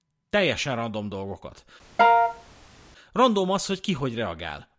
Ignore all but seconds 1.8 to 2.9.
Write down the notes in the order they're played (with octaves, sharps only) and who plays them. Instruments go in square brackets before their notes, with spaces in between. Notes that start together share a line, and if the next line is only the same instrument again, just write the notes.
[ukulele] A#4 F5 A#5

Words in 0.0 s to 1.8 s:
Teljesen random dolgokat.